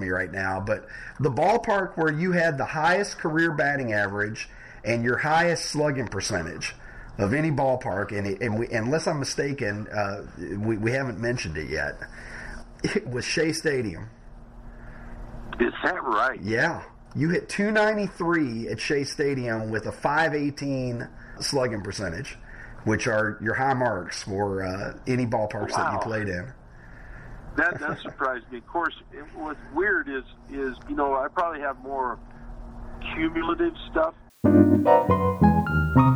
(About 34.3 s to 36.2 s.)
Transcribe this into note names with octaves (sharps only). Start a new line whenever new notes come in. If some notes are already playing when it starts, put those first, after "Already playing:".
G2 G#3 B3 D4 D#4 F4
B4 C5 D5 E5 F#5 A#5
F#2 B4 C6
E2 G#3 G#5
D#2 F6
C3 C4 A#5 C#6 D#6